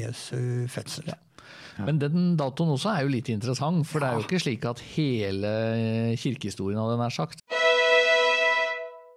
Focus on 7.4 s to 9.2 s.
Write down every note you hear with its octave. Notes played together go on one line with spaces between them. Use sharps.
B4 E5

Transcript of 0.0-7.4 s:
Jesu fødsel. Men den datoen også er jo litt interessant, for det er jo ikke slik at hele kirkehistorien av den er sagt,